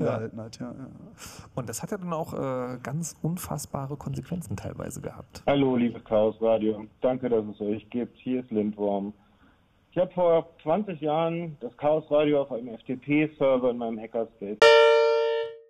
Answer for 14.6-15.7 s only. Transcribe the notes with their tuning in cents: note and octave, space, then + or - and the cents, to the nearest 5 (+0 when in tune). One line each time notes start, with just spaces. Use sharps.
A#4 -35 D5 +0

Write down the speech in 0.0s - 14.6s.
ja. gehalten hat. Ja, ja. Und das hat ja dann auch äh, ganz unfassbare Konsequenzen teilweise gehabt. Hallo, liebes Chaos Radio. Danke, dass es euch gibt. Hier ist Lindworm. Ich habe vor 20 Jahren das Chaos Radio auf einem FTP-Server in meinem Hackerspace